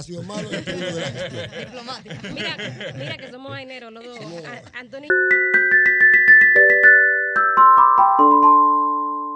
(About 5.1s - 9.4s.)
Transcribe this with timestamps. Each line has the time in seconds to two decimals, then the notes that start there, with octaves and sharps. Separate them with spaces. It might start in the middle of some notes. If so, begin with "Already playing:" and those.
Already playing: F#4 C5 F#6 A6
5.31 B6
5.54 G6 B6
5.71 A6
5.86 B6
6.01 A6
6.14 B6
6.28 A6
6.41 B6
6.55 G4 B4 D5 A6
6.70 B6
6.83 F#6 A6
7.36 E6 G6
7.57 C6 E6
7.77 B5 D6
7.98 G5 B5
8.19 D4 A4 D5 C6
8.31 B5
8.43 A5 C6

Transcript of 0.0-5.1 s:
sido malo en términos de la gestión. Diplomática. Mira, mira que somos jaineros los dos. Antonio